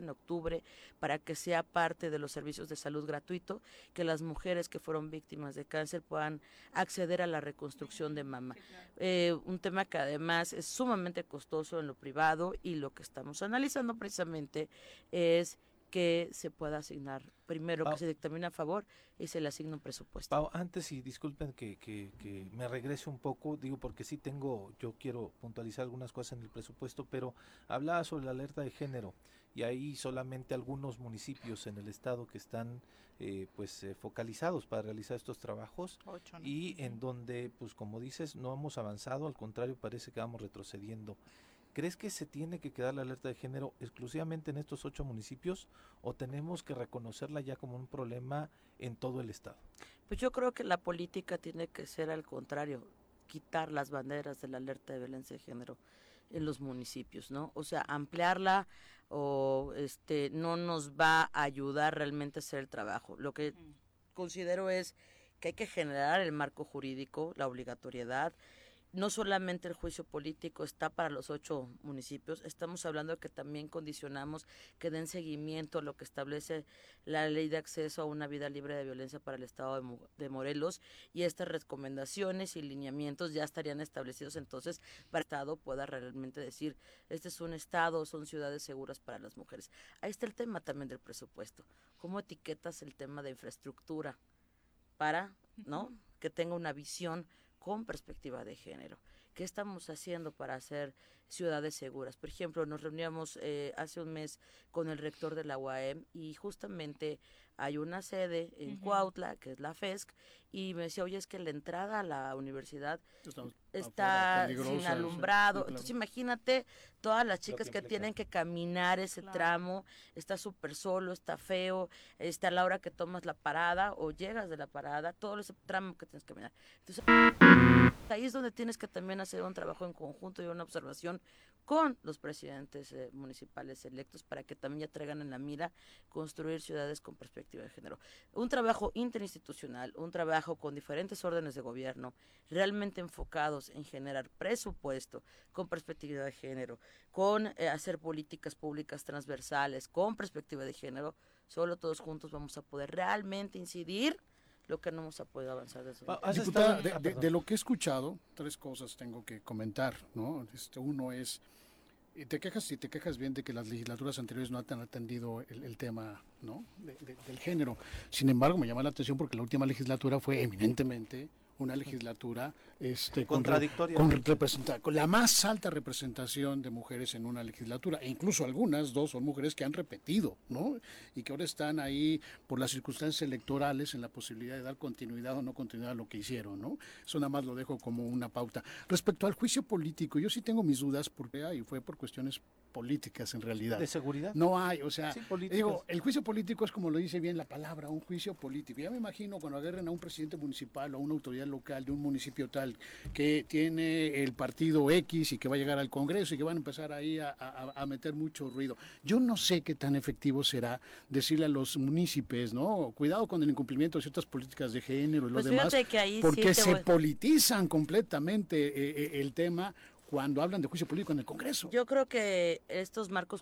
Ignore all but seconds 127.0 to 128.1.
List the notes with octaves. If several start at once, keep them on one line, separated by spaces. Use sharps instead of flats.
A#3 E4
F3 F#3 A#3 B3 C#4
F2 B2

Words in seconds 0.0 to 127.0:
en octubre para que sea parte de los servicios de salud gratuito, que las mujeres que fueron víctimas de cáncer puedan acceder a la reconstrucción de mama. Eh, un tema que además es sumamente costoso en lo privado y lo que estamos analizando precisamente es que se pueda asignar primero que se dictamine a favor y se le asigne un presupuesto. Pau, antes y disculpen que, que, que, me regrese un poco, digo porque sí tengo, yo quiero puntualizar algunas cosas en el presupuesto, pero hablaba sobre la alerta de género y ahí solamente algunos municipios en el estado que están eh, pues eh, focalizados para realizar estos trabajos y en donde pues como dices no hemos avanzado, al contrario parece que vamos retrocediendo. ¿Crees que se tiene que quedar la alerta de género exclusivamente en estos ocho municipios o tenemos que reconocerla ya como un problema en todo el estado? Pues yo creo que la política tiene que ser al contrario, quitar las banderas de la alerta de violencia de género en los municipios, ¿no? O sea, ampliarla o este no nos va a ayudar realmente a hacer el trabajo. Lo que considero es que hay que generar el marco jurídico, la obligatoriedad, no solamente el juicio político está para los ocho municipios, estamos hablando de que también condicionamos que den seguimiento a lo que establece la ley de acceso a una vida libre de violencia para el Estado de, Morelos y estas recomendaciones y lineamientos ya estarían establecidos entonces para que el Estado pueda realmente decir, este es un Estado, son ciudades seguras para las mujeres. Ahí está el tema también del presupuesto. ¿Cómo etiquetas el tema de infraestructura para, ¿no? Que tenga una visión con perspectiva de género. ¿Qué estamos haciendo para hacer ciudades seguras? Por ejemplo, nos reuníamos eh, hace un mes con el rector de la UAM y justamente hay una sede en Cuautla, que es la FESC, y me decía, oye, es que la entrada a la universidad está sin alumbrado. Entonces imagínate todas las chicas que tienen que caminar ese tramo, está súper solo, está feo, está a la hora que tomas la parada o llegas de la parada, todo ese tramo que tienes que caminar. Entonces